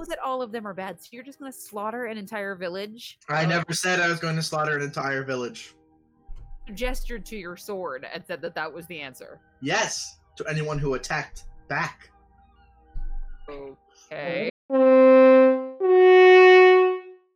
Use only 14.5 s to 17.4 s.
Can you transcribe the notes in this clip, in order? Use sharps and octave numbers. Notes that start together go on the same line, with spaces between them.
C4
F#4